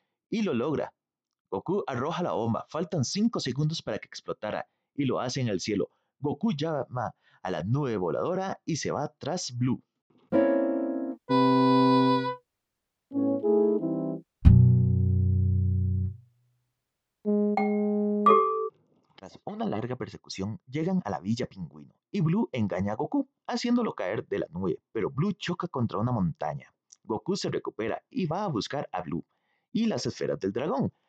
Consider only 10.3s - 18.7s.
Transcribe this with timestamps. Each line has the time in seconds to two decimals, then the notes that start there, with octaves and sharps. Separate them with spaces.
10.32 A#3 C4 C#4 E4 C#5 D5
11.30 C3 B4
13.13 A2 B3 C#4
13.42 A3 D#4 E4 G#4
13.79 E3 G3 C4 D#4 E4
14.45 F#2 B2
17.26 G#3
17.57 G#3 G5
18.26 G4 A4 D6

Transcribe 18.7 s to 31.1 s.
Tras una larga persecución, llegan a la Villa Pingüino y Blue engaña a Goku, haciéndolo caer de la nube, pero Blue choca contra una montaña. Goku se recupera y va a buscar a Blue y las esferas del dragón.